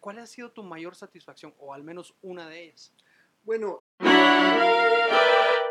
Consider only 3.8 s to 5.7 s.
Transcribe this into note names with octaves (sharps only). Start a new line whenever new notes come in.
F#3 D4 E4 C#5 F#5 B5
A#4 F5
A#4 B4 D5 E5 G5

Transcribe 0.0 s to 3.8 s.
¿cuál ha sido tu mayor satisfacción o al menos una de ellas? Bueno,